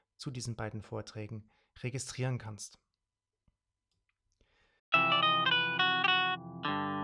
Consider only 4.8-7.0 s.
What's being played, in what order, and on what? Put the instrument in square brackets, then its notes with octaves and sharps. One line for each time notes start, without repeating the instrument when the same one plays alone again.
[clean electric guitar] F2 C3 E3 E5
D5
D#5
C5
B4
F#4
G4
F#4
G2 D3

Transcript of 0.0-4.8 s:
zu diesen beiden Vorträgen registrieren kannst.